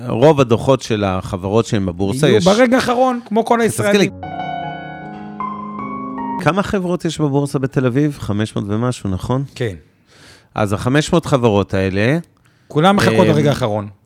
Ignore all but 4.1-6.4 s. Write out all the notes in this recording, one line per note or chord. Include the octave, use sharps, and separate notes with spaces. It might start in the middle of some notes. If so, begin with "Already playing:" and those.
Already playing: F#2 C#4
D#3 F#5
F5
F#5
D#3 G#5
G#3
G#3 C6
C3 C#6
G#3 A#5